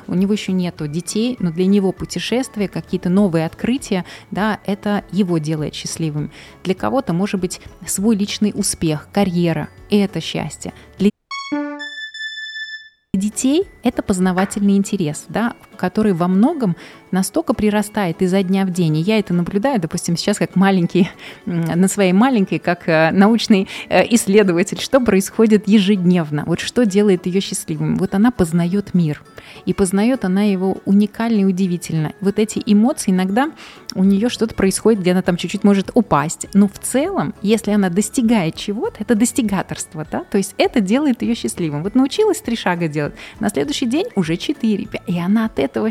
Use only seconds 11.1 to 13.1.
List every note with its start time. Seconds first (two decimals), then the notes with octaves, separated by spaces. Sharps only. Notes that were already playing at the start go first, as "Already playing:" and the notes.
11.31 C#6
11.52 D4
11.79 A6
12.14 A6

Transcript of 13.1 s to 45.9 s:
детей это познавательный интерес, да, который во многом настолько прирастает изо дня в день. И я это наблюдаю, допустим, сейчас как маленький, на своей маленькой, как э, научный э, исследователь, что происходит ежедневно, вот что делает ее счастливым. Вот она познает мир, и познает она его уникально и удивительно. Вот эти эмоции иногда у нее что-то происходит, где она там чуть-чуть может упасть. Но в целом, если она достигает чего-то, это достигаторство, да, то есть это делает ее счастливым. Вот научилась три шага делать, на следующий день уже четыре, и она от этого